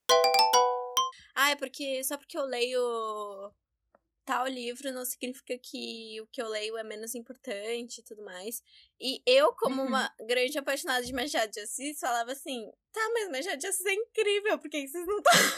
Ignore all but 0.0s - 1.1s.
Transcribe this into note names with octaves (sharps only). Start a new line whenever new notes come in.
B4 E5 G5 C6
G5
G5
A5
B4 F#5 B5
C6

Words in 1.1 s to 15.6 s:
ah, é porque só porque eu leio tal livro não significa que o que eu leio é menos importante e tudo mais. E eu, como uhum. uma grande apaixonada de Machado de Assis, falava assim: tá, mas Machado de Assis é incrível, por que vocês não estão.